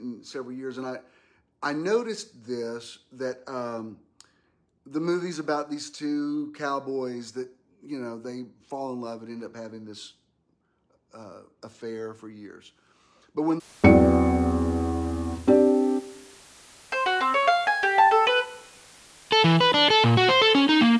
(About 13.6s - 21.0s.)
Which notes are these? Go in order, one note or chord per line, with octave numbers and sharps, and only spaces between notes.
E2 F#3 B3 C4 D5 C#7
C4 D4 G4 D5
C5
F#4
C4
C#5
F5
G#5
G4
A5
A4
B4
A4
E3
B4
D4
A4
A#2
F#4
C5
A4
C#4
D#4
A#3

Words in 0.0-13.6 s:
in several years, and I I noticed this that um, the movie's about these two cowboys that you know they fall in love and end up having this uh, affair for years, but when